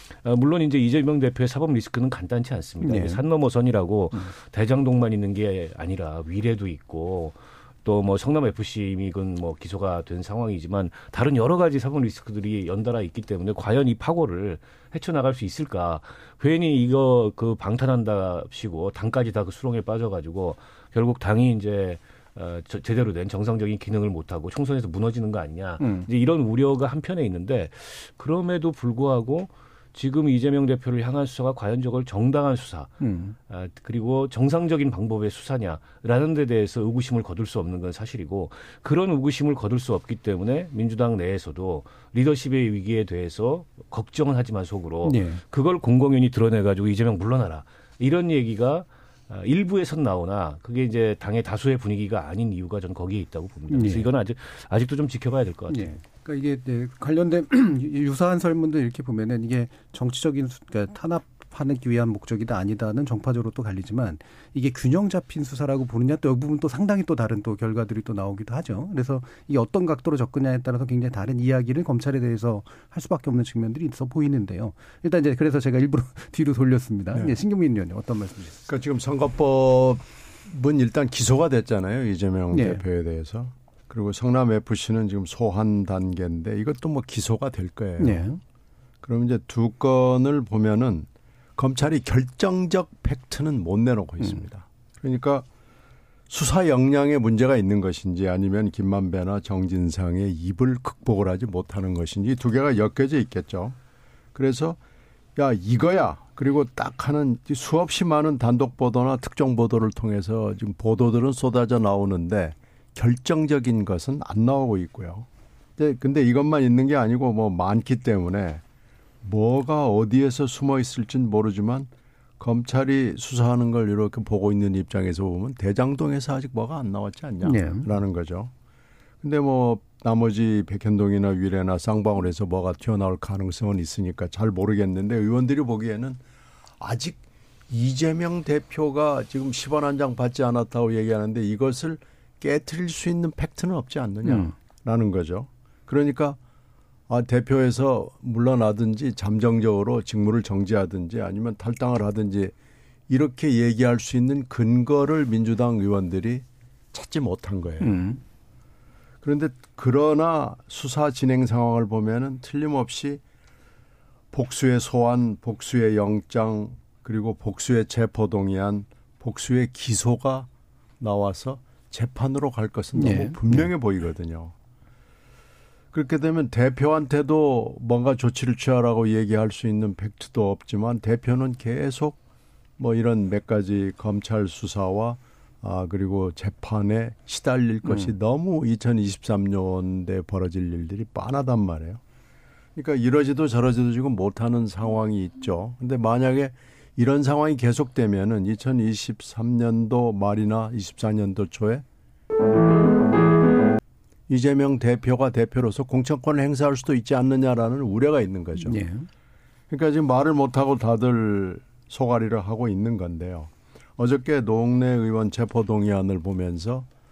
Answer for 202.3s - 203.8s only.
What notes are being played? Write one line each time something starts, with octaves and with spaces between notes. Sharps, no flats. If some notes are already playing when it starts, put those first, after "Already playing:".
Already playing: A4
A2
E3
G#3
B3
A2
E3 G#4
G#3
B3
A2